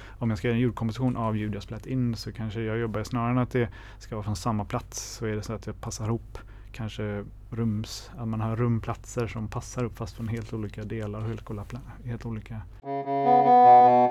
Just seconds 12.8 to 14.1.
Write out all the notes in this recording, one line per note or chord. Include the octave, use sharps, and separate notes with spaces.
C#3
C#3
B3
B3
B2
B2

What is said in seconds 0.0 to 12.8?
om jag ska göra en ljudkomposition av ljud jag spelat in så kanske jag jobbar snarare än att det ska vara från samma plats så är det så att jag passar ihop kanske rums, att man har rumplatser som passar upp fast från helt olika delar och helt, helt olika